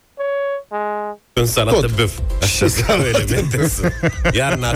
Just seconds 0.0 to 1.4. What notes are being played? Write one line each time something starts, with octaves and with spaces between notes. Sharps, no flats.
C#5
G#3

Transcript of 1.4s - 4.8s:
un salată Tot. băf. Așa Și sunt salată elemente. sunt. Iarna